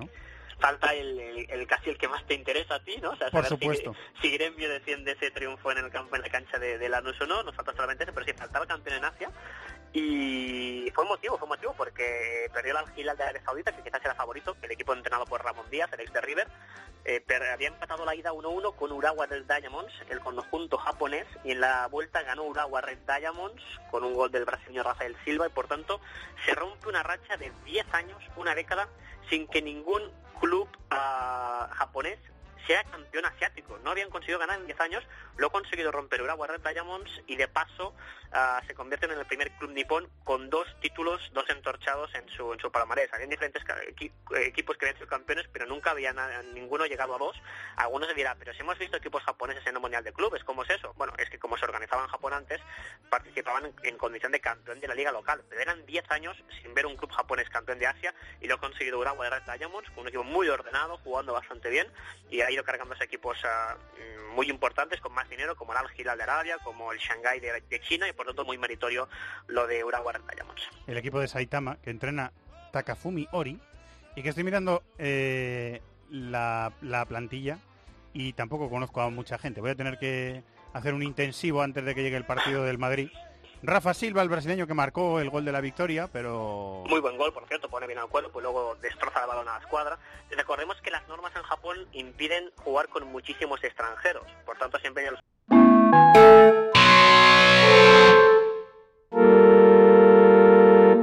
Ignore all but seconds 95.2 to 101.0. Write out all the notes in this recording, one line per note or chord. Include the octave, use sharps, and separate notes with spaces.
A3 B3 C#4 E4
D#3 G#5
A3 A4
B2 F#3 C#5 C6
A4 C5
G3 A#3 F4 A4 A#4